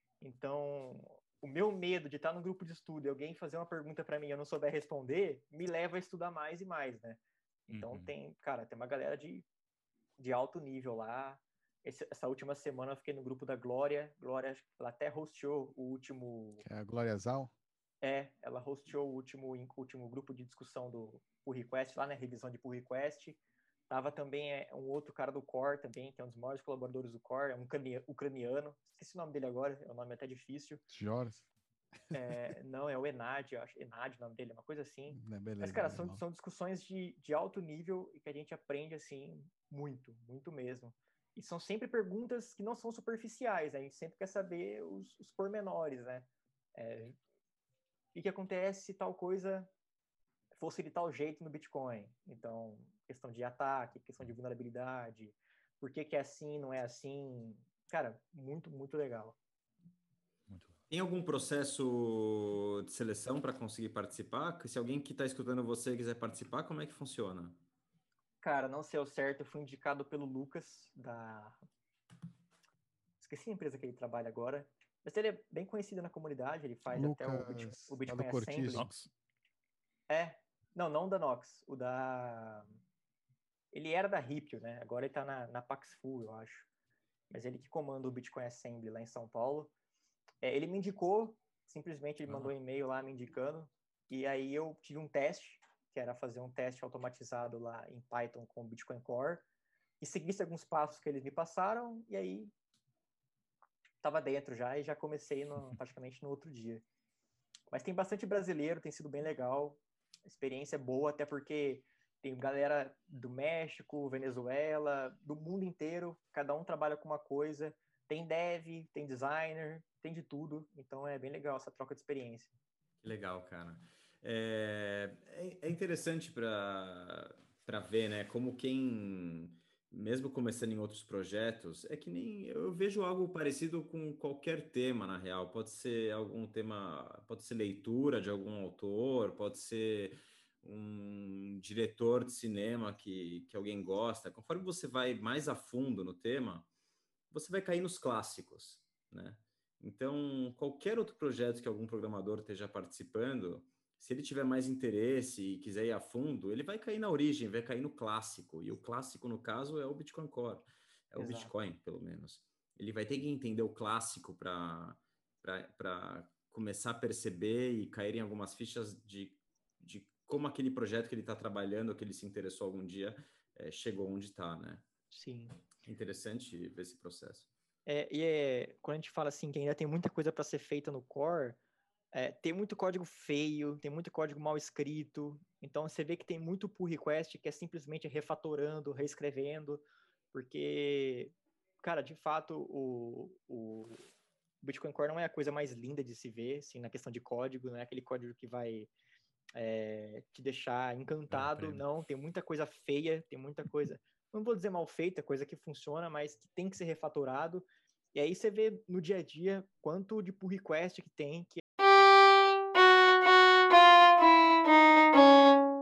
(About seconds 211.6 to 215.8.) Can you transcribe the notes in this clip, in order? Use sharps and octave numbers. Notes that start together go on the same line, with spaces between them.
G4
F#4
F#4
F4
E4
D#4
C#4